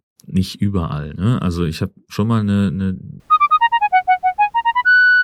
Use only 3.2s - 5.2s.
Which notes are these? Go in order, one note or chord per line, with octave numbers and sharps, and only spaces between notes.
D#6
D6
D#6
A#5
A#5
G#5
F#5
F#5
F#5
G#5
A#5
A#5
B5
F#6